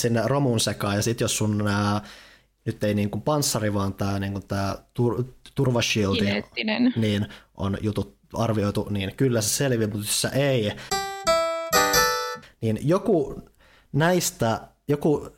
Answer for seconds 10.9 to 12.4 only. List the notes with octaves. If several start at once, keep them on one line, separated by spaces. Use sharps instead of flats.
G4
E4
D4 G4 B4 D#5
A4 B4 D5